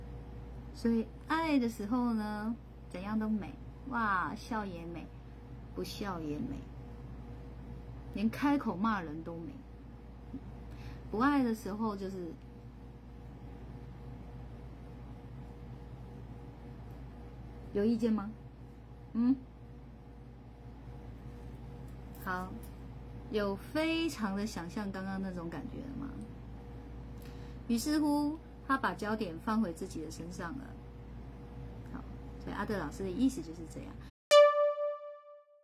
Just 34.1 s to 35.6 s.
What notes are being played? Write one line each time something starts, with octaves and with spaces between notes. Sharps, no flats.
D5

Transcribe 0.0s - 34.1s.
所以爱的时候呢，怎样都美。哇，笑也美，不笑也美，连开口骂人都美。不爱的时候就是有意见吗？嗯，好，有非常的想象刚刚那种感觉了吗？于是乎，他把焦点放回自己的身上了。好所以阿德老师的意思就是这样。